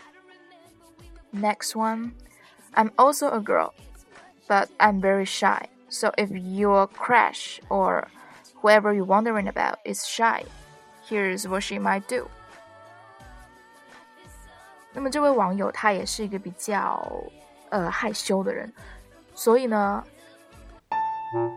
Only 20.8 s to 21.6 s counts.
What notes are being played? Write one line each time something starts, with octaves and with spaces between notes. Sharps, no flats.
A5
A#2